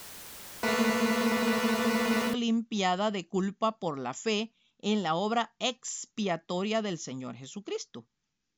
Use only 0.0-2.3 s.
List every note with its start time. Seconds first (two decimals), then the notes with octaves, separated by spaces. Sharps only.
0.63 A3 A#3 B4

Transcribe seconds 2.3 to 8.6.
limpiada de culpa por la fe en la obra expiatoria del Señor Jesucristo.